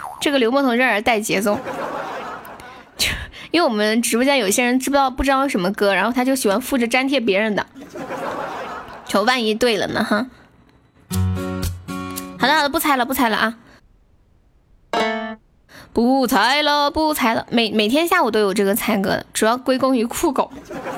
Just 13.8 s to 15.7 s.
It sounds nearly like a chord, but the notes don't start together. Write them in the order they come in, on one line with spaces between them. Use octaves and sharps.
A#3 A4 A3